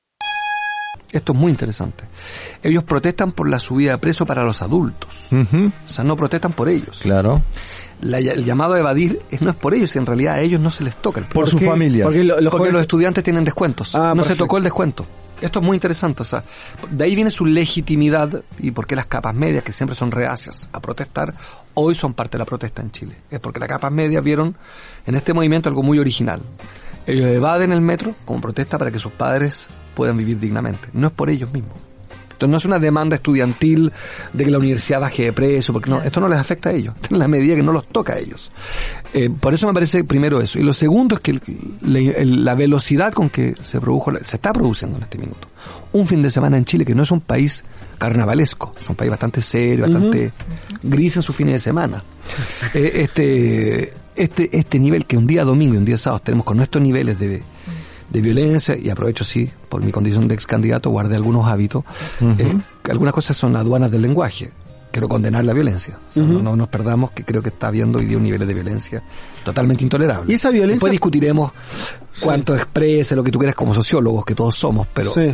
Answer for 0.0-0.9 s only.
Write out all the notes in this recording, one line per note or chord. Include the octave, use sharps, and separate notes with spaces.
G#5